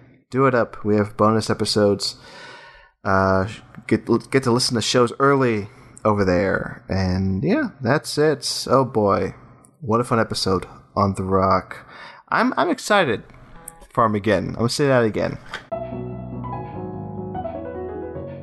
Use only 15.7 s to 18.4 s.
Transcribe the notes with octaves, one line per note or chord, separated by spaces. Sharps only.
B1 E5
B2 F#3
B1
B2 F#3
B5
G#1 G#5
G#2 F#3
G#1
G#2 F#3
E2 F#5
E5
E3 C#5
B4
E2 F#4
G#4
E3
B4
F#1 C#5